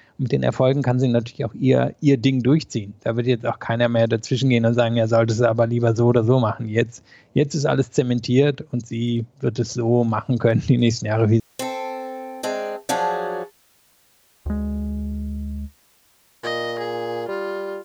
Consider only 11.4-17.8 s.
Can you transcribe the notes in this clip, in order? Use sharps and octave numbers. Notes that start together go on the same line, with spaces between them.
C4 A4
G#3 C4 D4
F3 F#3 D4 F#4 G#4
D2 G#3
A#2 D#5
G#4
G3 F4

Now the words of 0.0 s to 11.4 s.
Mit den Erfolgen kann sie natürlich auch ihr, ihr Ding durchziehen. Da wird jetzt auch keiner mehr dazwischen gehen und sagen, ja, sollte sie aber lieber so oder so machen. Jetzt, jetzt ist alles zementiert und sie wird es so machen können die nächsten Jahre, wie